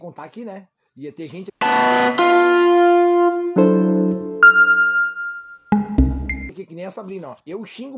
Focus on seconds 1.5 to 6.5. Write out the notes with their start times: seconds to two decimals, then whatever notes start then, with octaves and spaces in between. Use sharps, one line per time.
1.62 B3 A5
2.19 F4
3.56 F#3 D4 E4 A4 C5
4.43 F6
5.72 G#3
5.98 C2
6.29 C7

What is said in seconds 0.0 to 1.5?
contar aqui, né? Ia ter gente